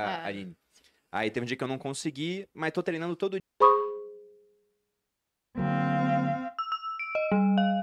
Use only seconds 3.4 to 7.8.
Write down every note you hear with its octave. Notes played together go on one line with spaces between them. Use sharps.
G#4 C5 B5 C#6 D#6
D3 F#3 A#3 C4 F5
E6
E6
D7
D#5
G3
F5